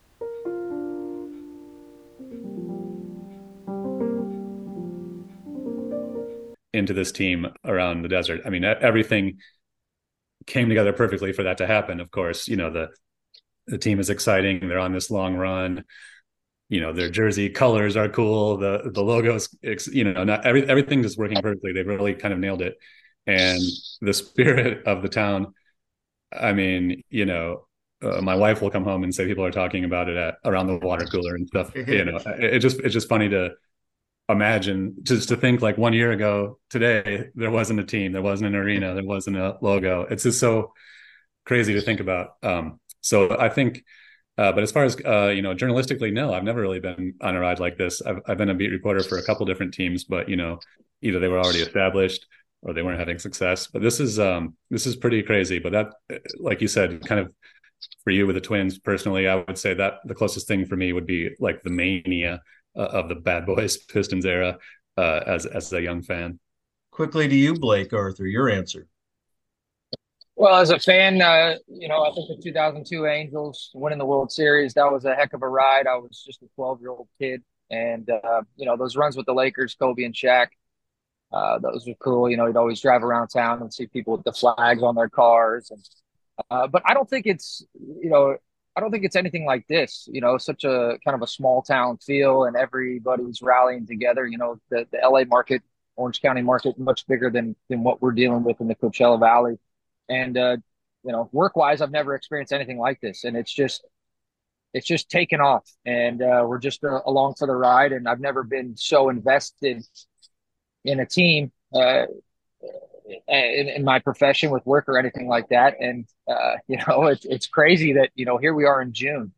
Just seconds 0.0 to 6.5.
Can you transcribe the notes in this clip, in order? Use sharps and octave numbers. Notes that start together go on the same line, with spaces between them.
A#4
F4
D4
C4
A#3
G3
F3
G3
G3
C4
A#3
G3
G3
F3
G3
D4
C4
A#3
C4
D5
C5
A#4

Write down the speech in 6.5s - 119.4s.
into this team around the desert. I mean, everything came together perfectly for that to happen. Of course, you know the the team is exciting. They're on this long run. You know their jersey colors are cool. The the logos, you know, not every everything is working perfectly. They really kind of nailed it, and the spirit of the town. I mean, you know, uh, my wife will come home and say people are talking about it at, around the water cooler and stuff. you know, it, it just it's just funny to imagine just to think like one year ago today there wasn't a team there wasn't an arena there wasn't a logo. It's just so crazy to think about. Um, so i think uh, but as far as uh, you know journalistically no i've never really been on a ride like this. I've, I've been a beat reporter for a couple different teams but you know either they were already established or they weren't having success. But this is um this is pretty crazy. But that like you said kind of for you with the twins personally i would say that the closest thing for me would be like the mania of the Bad Boys Pistons era uh, as as a young fan. Quickly to you, Blake Arthur, your answer. Well, as a fan, uh, you know, I think the 2002 Angels winning the World Series that was a heck of a ride. I was just a 12 year old kid, and uh, you know those runs with the Lakers, Kobe and Shaq. Uh, those were cool. You know, you'd always drive around town and see people with the flags on their cars, and Uh, but I don't think it's you know I don't think it's anything like this. You know, such a kind of a small town feel, and everybody's rallying together. You know, the the LA market, Orange County market, much bigger than than what we're dealing with in the Coachella Valley, and uh, you know, work wise, I've never experienced anything like this, and it's just it's just taken off, and uh, we're just uh, along for the ride. And I've never been so invested in a team uh, in, in, my profession with work or anything like that. And uh, you know, it's it's crazy that you know here we are in June,